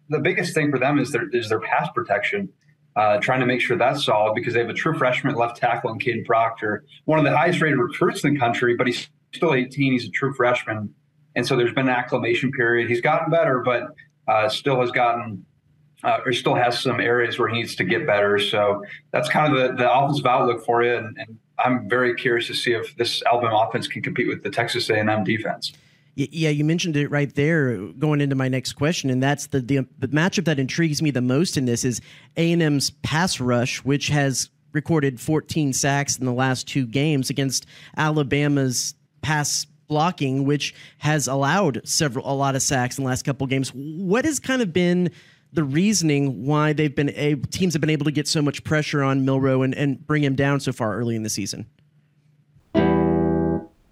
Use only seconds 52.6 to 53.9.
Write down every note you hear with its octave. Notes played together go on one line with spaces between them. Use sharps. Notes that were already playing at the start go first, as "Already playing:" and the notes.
E2 G3 E4